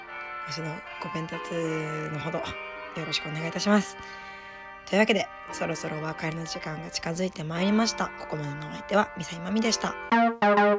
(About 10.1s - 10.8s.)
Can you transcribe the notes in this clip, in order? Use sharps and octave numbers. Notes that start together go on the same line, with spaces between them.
A#3
G#3
G#3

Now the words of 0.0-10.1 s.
指導ご鞭達のほどよろしくお願いいたします。というわけで、そろそろお別れの時間が近づいてまいりました。ここまでのお相手は、ミサイマミでした。